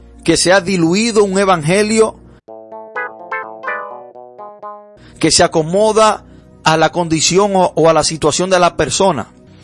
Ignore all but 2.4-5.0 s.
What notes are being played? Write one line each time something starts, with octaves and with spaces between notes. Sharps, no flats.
A2
A3
A2 G#4 B4
F3
A4 C5
A2
C5
G#3 B4 D5
B2
B2
G#3
G#3